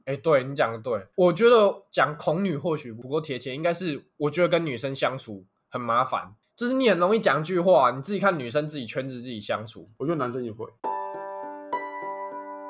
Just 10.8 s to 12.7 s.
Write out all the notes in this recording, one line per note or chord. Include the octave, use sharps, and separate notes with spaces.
G3 A5
G3
D4
G3 B5
G3
D4